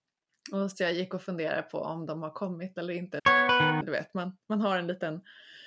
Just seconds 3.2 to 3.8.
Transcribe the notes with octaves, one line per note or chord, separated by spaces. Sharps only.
B3 C#5
B4
D#3